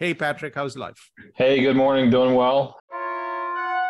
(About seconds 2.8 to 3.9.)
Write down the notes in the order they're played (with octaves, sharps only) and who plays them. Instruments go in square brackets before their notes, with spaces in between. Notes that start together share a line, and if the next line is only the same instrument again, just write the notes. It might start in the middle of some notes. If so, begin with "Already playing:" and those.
[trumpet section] E4 A#4 C#5 [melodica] F4
[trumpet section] F#5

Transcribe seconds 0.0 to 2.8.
Hey, Patrick, how's life? Hey, good morning. Doing well.